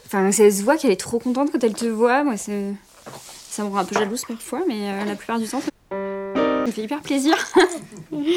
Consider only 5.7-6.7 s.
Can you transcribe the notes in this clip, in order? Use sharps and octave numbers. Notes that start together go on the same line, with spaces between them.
G3
C4 D#4 A#4 D5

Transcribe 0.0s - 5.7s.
Enfin, ça se voit qu'elle est trop contente quand elle te voit. Moi, ça me rend un peu jalouse parfois, mais euh, la plupart du temps, ça